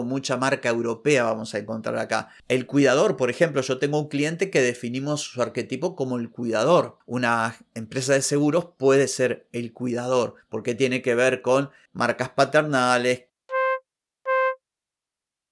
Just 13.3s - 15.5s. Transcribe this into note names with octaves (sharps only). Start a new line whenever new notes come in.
C5
C5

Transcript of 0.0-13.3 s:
mucha marca europea vamos a encontrar acá. El cuidador, por ejemplo, yo tengo un cliente que definimos su arquetipo como el cuidador. Una empresa de seguros puede ser el cuidador, porque tiene que ver con marcas paternales